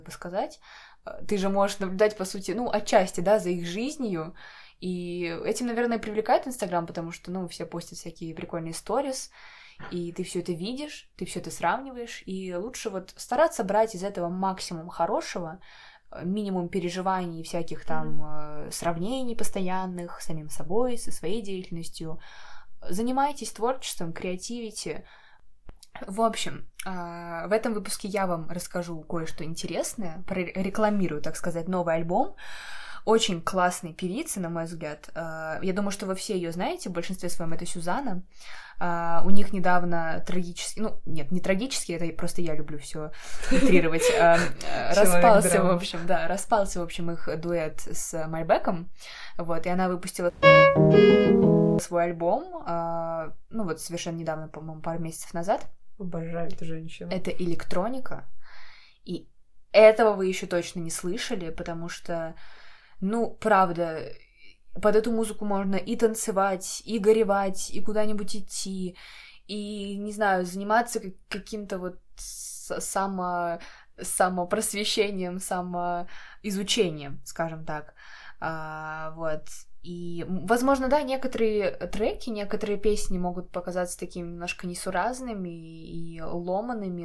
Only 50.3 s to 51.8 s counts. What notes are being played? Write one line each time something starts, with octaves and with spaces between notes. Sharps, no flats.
D#3 C#5
D#3 G3
G3 A#3 G#4
G#3 B3
G3 A#3
E3 G#3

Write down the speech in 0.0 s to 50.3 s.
бы сказать. Ты же можешь наблюдать, по сути, ну, отчасти, да, за их жизнью. И этим, наверное, привлекает Инстаграм, потому что, ну, все постят всякие прикольные сторис. и ты все это видишь, ты все это сравниваешь, и лучше вот стараться брать из этого максимум хорошего, э, минимум переживаний, всяких там mm-hmm. сравнений постоянных с самим собой, со своей деятельностью. Занимайтесь творчеством, креативите. В общем, а, в этом выпуске я вам расскажу кое-что интересное, прорекламирую, так сказать, новый альбом очень классной певицы, на мой взгляд. А, я думаю, что вы все ее знаете, в большинстве своем это Сюзанна. А, у них недавно трагический, ну, нет, не трагический, это просто я люблю все утрировать. А, распался, в общем, да, распался, в общем, их дуэт с Мальбеком. Вот, и она выпустила